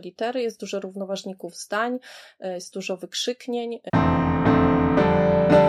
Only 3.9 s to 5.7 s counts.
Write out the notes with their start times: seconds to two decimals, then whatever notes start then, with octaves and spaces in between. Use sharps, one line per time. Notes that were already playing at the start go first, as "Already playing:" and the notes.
3.93 F1 E2 D3 A3 C4
4.45 F1 E2 D3 A3 C4
4.97 F2 D3 G3 D4
5.50 D3 G3 D4